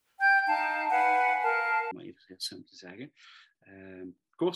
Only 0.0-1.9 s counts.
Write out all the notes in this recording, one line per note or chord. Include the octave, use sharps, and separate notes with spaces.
G5 G6
D#4 F5 A5
B4 F5 F#5 G#5
A#4 F5 A5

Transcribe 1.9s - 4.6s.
maar even heel simpel te zeggen. Eh, kort